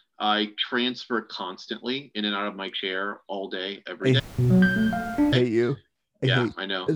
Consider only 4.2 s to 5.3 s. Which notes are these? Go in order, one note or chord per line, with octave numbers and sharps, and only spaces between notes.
B2
F#3
G6
A3
F5
D4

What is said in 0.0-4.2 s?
I transfer constantly in and out of my chair all day, every i day.